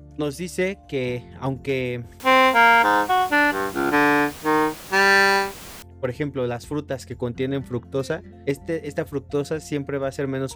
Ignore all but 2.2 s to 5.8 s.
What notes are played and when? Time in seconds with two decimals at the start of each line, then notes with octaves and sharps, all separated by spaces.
2.25 C4
2.54 A#3
2.84 G#2
3.09 F#4
3.31 D4
3.52 G2
3.73 C#2
3.91 D3
4.44 D#3
4.93 G3